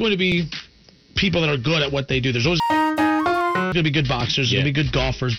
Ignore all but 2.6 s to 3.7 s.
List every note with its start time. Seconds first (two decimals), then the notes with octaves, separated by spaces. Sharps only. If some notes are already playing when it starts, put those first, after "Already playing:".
Already playing: A#5
2.70 D#4
2.98 D#4 G#5
3.20 C#6
3.26 F4
3.35 C#6
3.41 C6
3.55 F#3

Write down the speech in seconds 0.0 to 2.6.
going to be people that are good at what they do. There's always